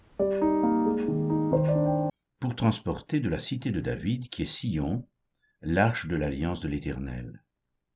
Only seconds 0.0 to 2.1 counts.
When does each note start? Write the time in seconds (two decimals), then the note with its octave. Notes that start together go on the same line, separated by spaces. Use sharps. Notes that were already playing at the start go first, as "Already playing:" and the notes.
0.19 G3 D5
0.42 D#4
0.63 A#3
0.86 G#3
1.08 D#3
1.30 D#4
1.52 D#3 C5
1.68 D5
1.75 D4
1.86 G5